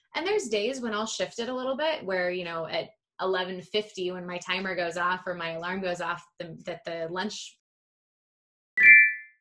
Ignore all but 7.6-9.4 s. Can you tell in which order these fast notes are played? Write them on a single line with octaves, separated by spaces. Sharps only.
B6 A6 D7 C7